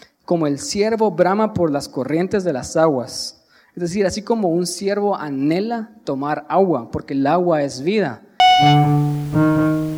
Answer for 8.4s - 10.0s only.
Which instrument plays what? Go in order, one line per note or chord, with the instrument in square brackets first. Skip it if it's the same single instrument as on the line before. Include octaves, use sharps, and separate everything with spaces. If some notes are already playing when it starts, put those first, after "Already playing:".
Already playing: [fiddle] F#5
[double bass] D3
D#3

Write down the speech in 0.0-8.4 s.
como el siervo brama por las corrientes de las aguas. Es decir, así como un siervo anhela tomar agua, porque el agua es vida,